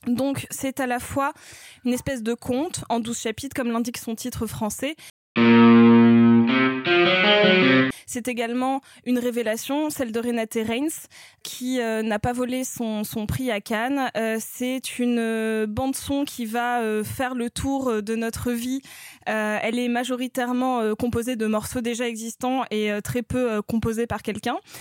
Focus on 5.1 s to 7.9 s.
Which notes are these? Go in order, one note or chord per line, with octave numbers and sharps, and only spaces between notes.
A#2
C3
F3
F#3
G#3
F#3
C3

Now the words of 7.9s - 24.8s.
C'est également une révélation, celle de Renate Reins, qui euh, n'a pas volé son, son prix à Cannes. Euh, c'est une euh, bande son qui va faire le tour de notre vie. Elle est majoritairement composée de morceaux déjà existants et très peu composée par quelqu'un.